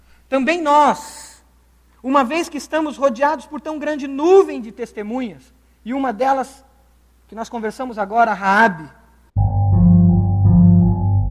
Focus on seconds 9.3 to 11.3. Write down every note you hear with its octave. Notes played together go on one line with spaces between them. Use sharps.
G1
G2 F3
G1
G2 F3
G1